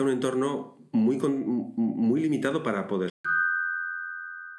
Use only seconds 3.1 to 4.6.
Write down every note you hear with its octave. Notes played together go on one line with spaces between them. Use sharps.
D#6 F#6 G6